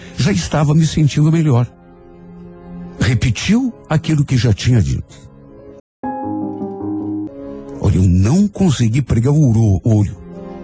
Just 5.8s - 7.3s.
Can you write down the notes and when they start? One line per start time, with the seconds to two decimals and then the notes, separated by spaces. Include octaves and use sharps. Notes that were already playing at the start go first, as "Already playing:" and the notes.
6.03 C4 G#5
6.23 G#2
6.42 G3
6.61 G3
6.80 G#2
7.00 G#2